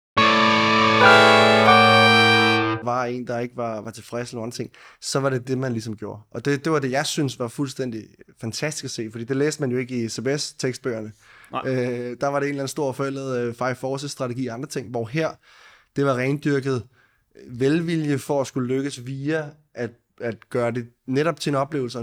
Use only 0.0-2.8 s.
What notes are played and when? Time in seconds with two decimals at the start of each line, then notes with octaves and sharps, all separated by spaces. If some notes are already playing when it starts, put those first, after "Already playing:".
0.18 A2 C#5 D5 C#6
1.01 G#4 B4 E5 G5 F6
1.67 A#4 F#5 G5 D6